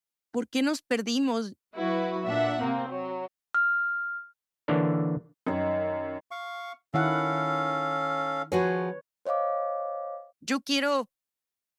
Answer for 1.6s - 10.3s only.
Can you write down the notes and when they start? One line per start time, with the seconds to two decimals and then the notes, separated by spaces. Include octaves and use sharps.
1.74 F#3 E4 F#4 B4
2.26 A#2 D4 E5 F#5
2.60 C3 A#3 C4
2.89 F#3
3.54 F6
4.68 D3 E3 A#3 D4 C#5
5.47 F#2 D#3 C#5
6.31 F5 C#6
6.94 D#3 C#4 E4 A4 F5 F#5
8.52 F3 F#4 G#4 B4 C#5
9.25 C5 C#5 D#5 F5 D6